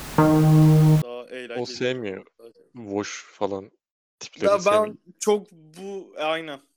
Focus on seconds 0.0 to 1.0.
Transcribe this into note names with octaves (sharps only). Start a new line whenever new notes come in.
D#3